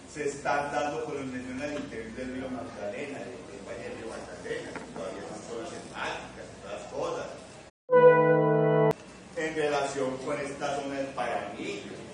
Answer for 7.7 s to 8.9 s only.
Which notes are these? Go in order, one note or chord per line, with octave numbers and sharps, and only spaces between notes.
D#3 A3 B4
B4